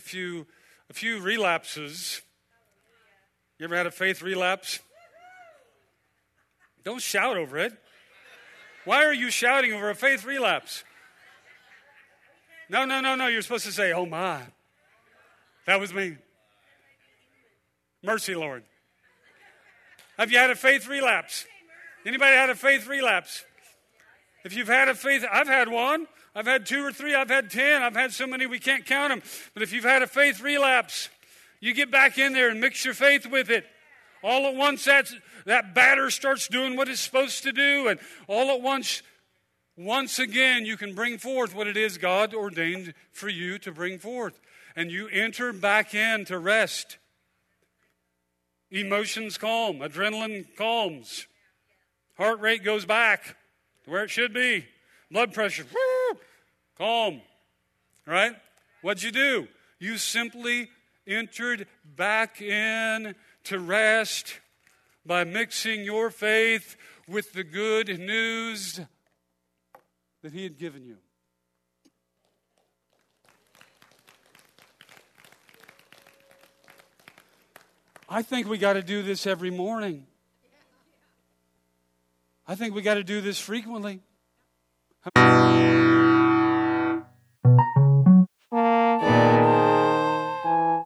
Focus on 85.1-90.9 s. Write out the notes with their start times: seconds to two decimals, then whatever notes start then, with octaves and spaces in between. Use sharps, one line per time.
85.16 G2 B2 E4 A#6
87.45 B2
87.59 A#5
87.76 C#3
88.06 F#3
88.53 A#3 A5
89.03 A#2 D#3 B3 G#4 D5
89.45 C5
90.44 E3 G#5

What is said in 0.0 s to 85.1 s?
few, a few relapses. You ever had a faith relapse? Don't shout over it. Why are you shouting over a faith relapse? No, no, no, no. You're supposed to say, oh my. That was me. Mercy, Lord. Have you had a faith relapse? Anybody had a faith relapse? If you've had a faith, I've had one. I've had two or three. I've had ten. I've had so many we can't count them. But if you've had a faith relapse, you get back in there and mix your faith with it. All at once, that, that batter starts doing what it's supposed to do. And all at once, once again, you can bring forth what it is God ordained for you to bring forth. And you enter back in to rest. Emotions calm, adrenaline calms, heart rate goes back to where it should be, blood pressure, calm. Right? What'd you do? You simply entered back in to rest by mixing your faith with the good news that He had given you. I think we got to do this every morning. I think we got to do this frequently. How